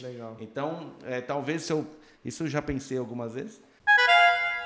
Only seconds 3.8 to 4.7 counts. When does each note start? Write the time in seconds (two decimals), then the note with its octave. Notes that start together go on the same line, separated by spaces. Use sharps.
3.88 G#5
3.98 B4
4.08 F5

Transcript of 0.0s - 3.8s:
Legal. Então, é, talvez se eu. Isso eu já pensei algumas vezes